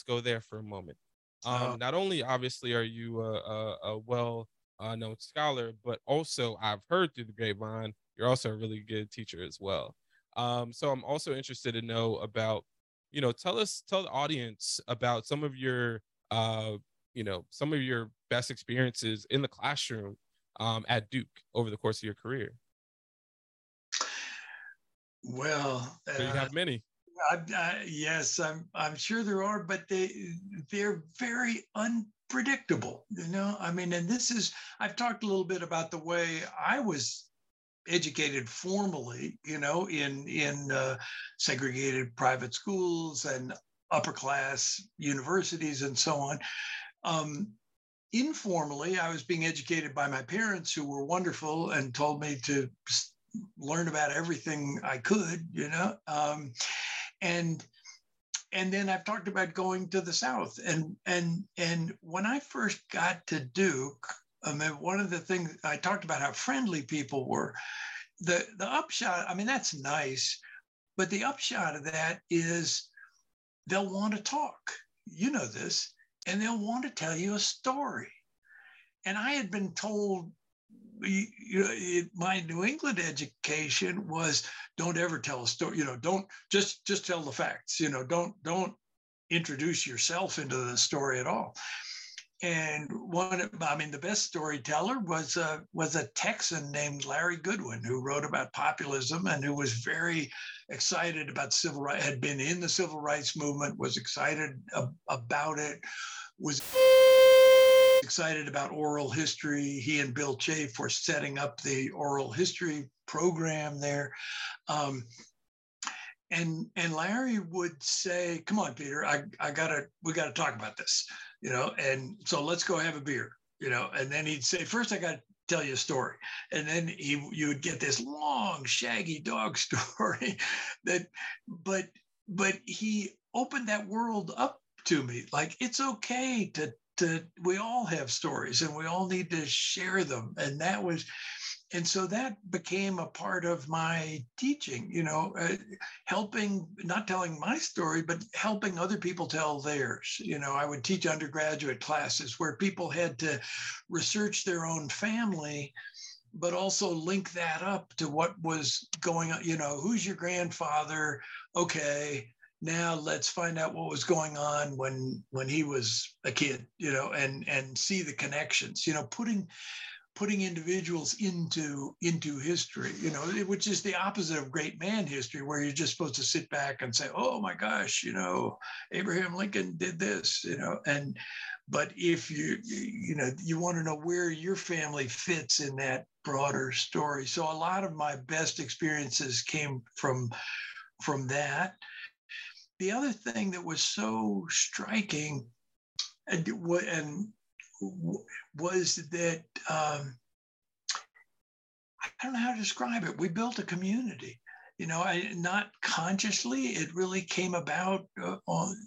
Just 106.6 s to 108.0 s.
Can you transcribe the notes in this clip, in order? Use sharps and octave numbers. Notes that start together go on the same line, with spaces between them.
C5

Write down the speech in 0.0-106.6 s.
go there for a moment. Um, Not only obviously are you a, a, a well uh, known scholar, but also I've heard through the grapevine you're also a really good teacher as well. Um, so I'm also interested to know about, you know, tell us, tell the audience about some of your, uh, you know, some of your best experiences in the classroom um, at Duke over the course of your career. Well, but you have many. I, I, yes, I'm. I'm sure there are, but they they're very unpredictable. You know, I mean, and this is. I've talked a little bit about the way I was educated formally. You know, in in uh, segregated private schools and upper class universities and so on. Um, informally, I was being educated by my parents, who were wonderful and told me to learn about everything I could. You know. Um, and and then I've talked about going to the South. And and and when I first got to Duke, I mean, one of the things I talked about how friendly people were. The the upshot, I mean, that's nice, but the upshot of that is they'll want to talk. You know this, and they'll want to tell you a story. And I had been told you know, it, my New England education was don't ever tell a story. You know, don't just just tell the facts. You know, don't don't introduce yourself into the story at all. And one, I mean, the best storyteller was a was a Texan named Larry Goodwyn who wrote about populism and who was very excited about civil rights. Had been in the civil rights movement, was excited about it, was